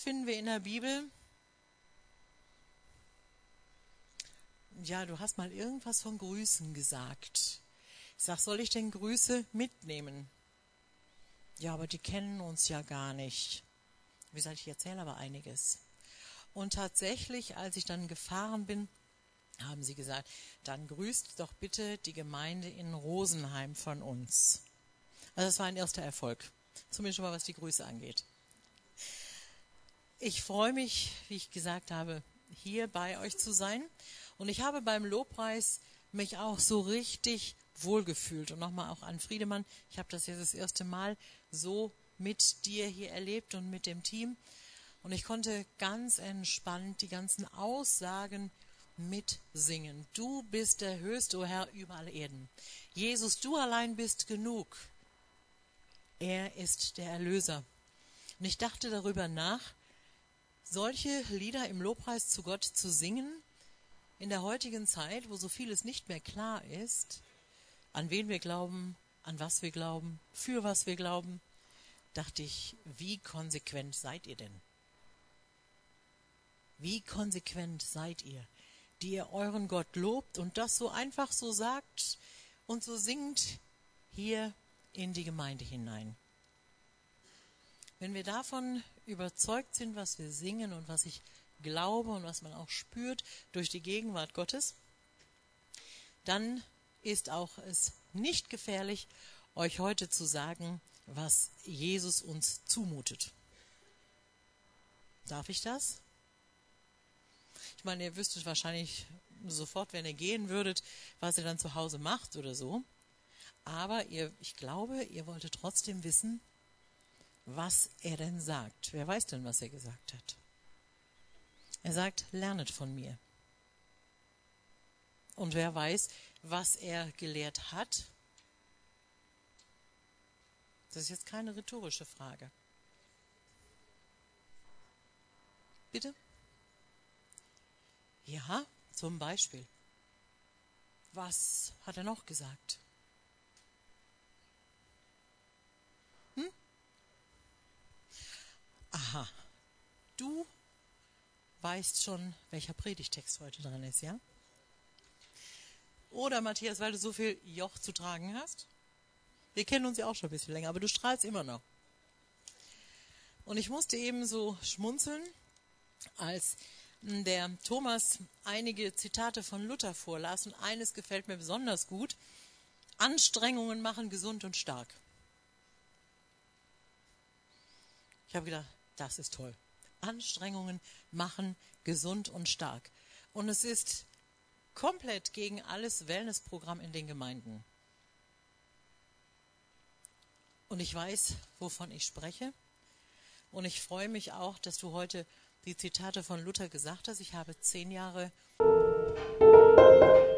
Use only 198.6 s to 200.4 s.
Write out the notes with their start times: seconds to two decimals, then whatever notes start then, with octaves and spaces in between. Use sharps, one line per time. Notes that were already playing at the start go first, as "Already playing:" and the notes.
Already playing: A4 A#4
199.41 A4
199.53 A#4
199.78 C5
200.02 C5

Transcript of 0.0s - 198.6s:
finden wir in der Bibel? Ja, du hast mal irgendwas von Grüßen gesagt. Ich sag, soll ich denn Grüße mitnehmen? Ja, aber die kennen uns ja gar nicht. Wie gesagt, ich erzähle aber einiges. Und tatsächlich, als ich dann gefahren bin, haben sie gesagt, dann grüßt doch bitte die Gemeinde in Rosenheim von uns. Also das war ein erster Erfolg. Zumindest schon mal, was die Grüße angeht. Ich freue mich, wie ich gesagt habe, hier bei euch zu sein. Und ich habe beim Lobpreis mich auch so richtig wohlgefühlt. Und nochmal auch an Friedemann, ich habe das jetzt das erste Mal so mit dir hier erlebt und mit dem Team. Und ich konnte ganz entspannt die ganzen Aussagen mitsingen. Du bist der Höchste, o oh Herr, über alle Erden. Jesus, du allein bist genug. Er ist der Erlöser. Und ich dachte darüber nach, solche Lieder im Lobpreis zu Gott zu singen, in der heutigen Zeit, wo so vieles nicht mehr klar ist, an wen wir glauben, an was wir glauben, für was wir glauben, dachte ich, wie konsequent seid ihr denn? Wie konsequent seid ihr, die ihr euren Gott lobt und das so einfach so sagt und so singt hier in die Gemeinde hinein? Wenn wir davon überzeugt sind, was wir singen und was ich glaube und was man auch spürt durch die Gegenwart Gottes, dann ist auch es nicht gefährlich, euch heute zu sagen, was Jesus uns zumutet. Darf ich das? Ich meine, ihr wüsstet wahrscheinlich sofort, wenn ihr gehen würdet, was ihr dann zu Hause macht oder so. Aber ihr, ich glaube, ihr wolltet trotzdem wissen, was er denn sagt. Wer weiß denn, was er gesagt hat? Er sagt, lernet von mir. Und wer weiß, was er gelehrt hat? Das ist jetzt keine rhetorische Frage. Bitte? Ja, zum Beispiel. Was hat er noch gesagt? Hm? Aha. Du weißt schon, welcher Predigtext heute dran ist, ja? Oder Matthias, weil du so viel Joch zu tragen hast? Wir kennen uns ja auch schon ein bisschen länger, aber du strahlst immer noch. Und ich musste eben so schmunzeln, als der Thomas einige Zitate von Luther vorlas und eines gefällt mir besonders gut. Anstrengungen machen gesund und stark. Ich habe gedacht, das ist toll. Anstrengungen machen gesund und stark. Und es ist komplett gegen alles Wellnessprogramm in den Gemeinden. Und ich weiß, wovon ich spreche. Und ich freue mich auch, dass du heute die Zitate von Luther gesagt hast. Ich habe zehn Jahre